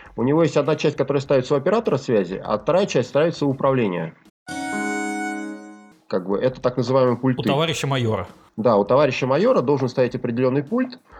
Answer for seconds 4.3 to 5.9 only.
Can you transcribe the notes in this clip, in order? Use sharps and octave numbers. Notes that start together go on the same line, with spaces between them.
C#4 D#4 F#5
G#3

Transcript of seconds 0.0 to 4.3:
У него есть одна часть, которая ставится у оператора связи, а вторая часть ставится у управления.